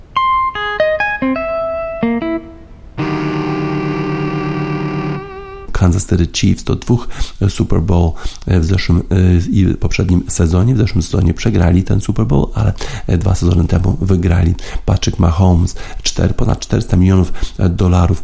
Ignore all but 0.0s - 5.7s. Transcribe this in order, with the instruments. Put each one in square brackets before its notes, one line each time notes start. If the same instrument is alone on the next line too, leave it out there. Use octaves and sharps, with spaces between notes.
[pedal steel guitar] C6
G#4
D#5
G#5
C4
E5
A#3
E4
[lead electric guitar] D3 F#3 [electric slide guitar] D#3 [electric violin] G4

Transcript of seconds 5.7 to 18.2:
Kansas City Chiefs do dwóch e, Super Bowl e, w zeszłym e, i poprzednim sezonie. W zeszłym sezonie przegrali ten Super Bowl, ale dwa sezony temu wygrali. Patrick Mahomes, 4, ponad 400 milionów dolarów